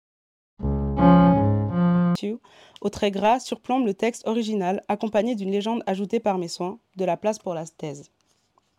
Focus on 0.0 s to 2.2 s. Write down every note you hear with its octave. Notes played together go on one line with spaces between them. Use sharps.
C#2
F3 C#4
G#2
F3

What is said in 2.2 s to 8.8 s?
you, au trait gras, surplombe le texte original, accompagné d'une légende ajoutée par mes soins, de la place pour la thèse.